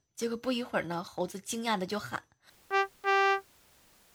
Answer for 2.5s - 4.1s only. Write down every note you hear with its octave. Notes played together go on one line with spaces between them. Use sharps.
G4
G4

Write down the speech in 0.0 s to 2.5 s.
结果不一会儿呢，猴子惊讶的就喊